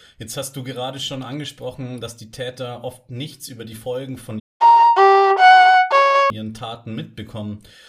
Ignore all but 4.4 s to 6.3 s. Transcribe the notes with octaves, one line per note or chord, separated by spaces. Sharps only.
A#5
G4
F#5
C#5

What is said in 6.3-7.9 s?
ihren Taten mitbekommen.